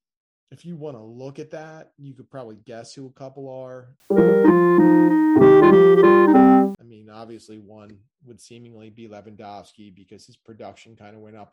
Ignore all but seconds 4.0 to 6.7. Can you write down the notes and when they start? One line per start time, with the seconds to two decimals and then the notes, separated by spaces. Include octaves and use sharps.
4.10 G3
4.16 F3 A#4
4.27 G3
4.44 D#4
4.47 F3 F4
4.78 F3 D#4
5.10 D#4
5.35 C3
5.40 D#3 G4
5.61 G3 F4
5.72 F3 G4
5.96 G4
6.03 G3 F4
6.28 D#4
6.34 G3 C4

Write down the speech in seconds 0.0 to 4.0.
if you want to look at that, you could probably guess who a couple are.